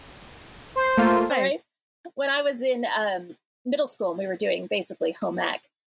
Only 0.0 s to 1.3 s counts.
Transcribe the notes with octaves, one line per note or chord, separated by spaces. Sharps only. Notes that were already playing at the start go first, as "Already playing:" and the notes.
C5
A3 A#3 F4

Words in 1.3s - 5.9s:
right? When I was in um, middle school and we were doing basically home ec,